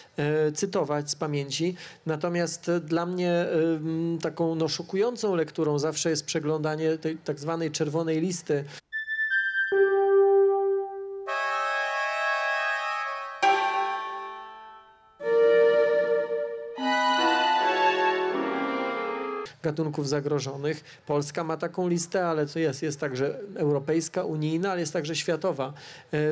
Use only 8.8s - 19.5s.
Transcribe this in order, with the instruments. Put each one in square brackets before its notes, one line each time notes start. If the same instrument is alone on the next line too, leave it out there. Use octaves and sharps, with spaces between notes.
[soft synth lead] A6
G6
G4
[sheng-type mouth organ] C#5 D#5 E5 G5 G#5
[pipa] A3 G4 G5
[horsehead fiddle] A#4 D5
[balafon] C4 [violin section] D#5 B5 F#6 [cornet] G#5
[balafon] E4 B4 F#5 [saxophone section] F4 [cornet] A5
[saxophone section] E3 G#3 F#4 [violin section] C#5
[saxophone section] E3 G3 [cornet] A#3 [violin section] C4 [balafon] C#4 E4
[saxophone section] G#4 A4